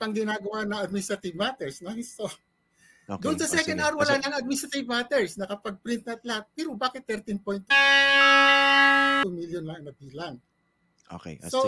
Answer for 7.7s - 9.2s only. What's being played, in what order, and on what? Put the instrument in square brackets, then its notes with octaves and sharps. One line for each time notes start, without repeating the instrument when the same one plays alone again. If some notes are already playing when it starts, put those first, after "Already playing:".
Already playing: [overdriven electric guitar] C#4 [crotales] G#6
[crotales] F#7
E6
B6
G#6
F#7